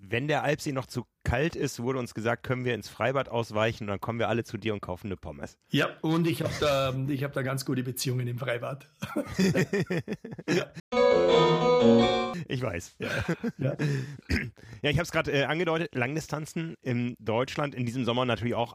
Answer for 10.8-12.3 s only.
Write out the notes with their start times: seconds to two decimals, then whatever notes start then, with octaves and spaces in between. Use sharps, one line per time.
10.92 B3 C#5
11.11 F2
11.28 D#3 E3 B3 D#4 F4
11.61 B3
11.80 A#2 C#4
11.99 F#4 C5 D6